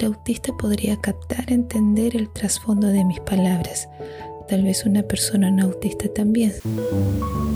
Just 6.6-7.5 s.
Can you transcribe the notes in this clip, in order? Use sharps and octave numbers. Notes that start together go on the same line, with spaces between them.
A2
B4
G2
D2
C#6
D2